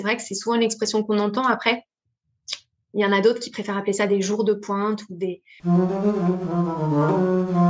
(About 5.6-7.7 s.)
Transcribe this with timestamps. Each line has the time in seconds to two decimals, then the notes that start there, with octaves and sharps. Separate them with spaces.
5.63 F3
5.76 F#3
5.88 G3
6.01 G#3
6.14 G3
6.20 F3
6.27 F#3
6.38 F#3
6.45 E3
6.51 F3
6.64 E3
6.76 D#3
6.90 D3
7.01 D#3
7.09 G3
7.15 F#3
7.47 F#3
7.52 F3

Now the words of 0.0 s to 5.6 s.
vrai que c'est souvent une expression qu'on entend. Après, il y en a d'autres qui préfèrent appeler ça des jours de pointe ou des,